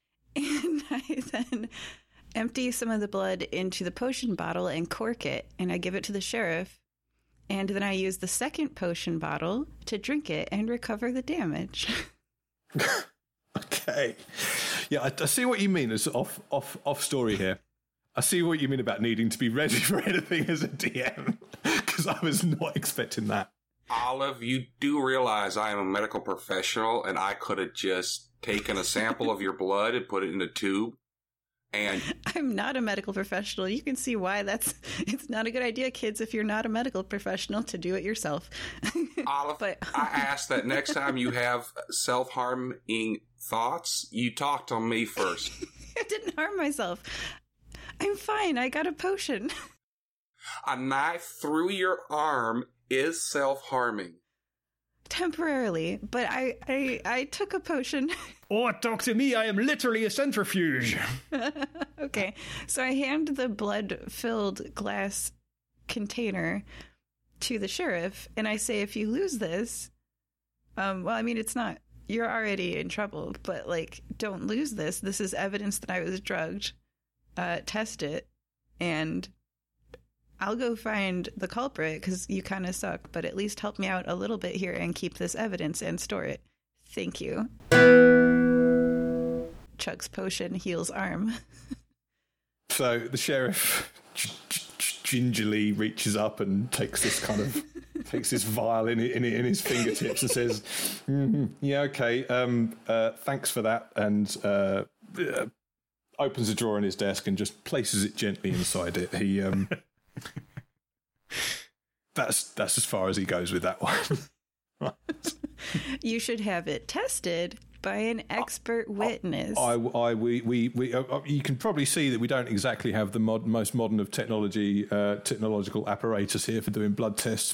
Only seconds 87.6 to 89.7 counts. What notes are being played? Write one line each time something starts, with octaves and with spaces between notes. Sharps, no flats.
E3 B3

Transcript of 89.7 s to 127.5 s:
Chuck's potion heals arm. So the sheriff g- g- gingerly reaches up and takes this kind of takes this vial in, in, in his fingertips and says, "Mhm, "Yeah, okay. Um, uh, thanks for that." And uh, uh, opens a drawer in his desk and just places it gently inside it. He um, that's that's as far as he goes with that one. You should have it tested by an expert witness. I, I, we, we, we uh, uh, you can probably see that we don't exactly have the mod, most modern of technology, uh, technological apparatus here for doing blood tests,